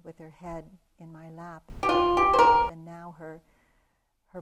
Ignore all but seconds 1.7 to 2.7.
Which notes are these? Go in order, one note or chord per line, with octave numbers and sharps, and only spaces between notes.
G4
F4
G4
C5
A#4